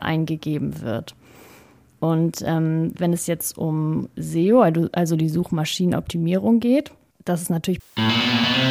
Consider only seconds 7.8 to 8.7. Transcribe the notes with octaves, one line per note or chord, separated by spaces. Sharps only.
A2
A#2
B2
A#2
B2
C3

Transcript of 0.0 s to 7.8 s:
eingegeben wird. Und ähm, wenn es jetzt um SEO, also, also die Suchmaschinenoptimierung geht, das ist natürlich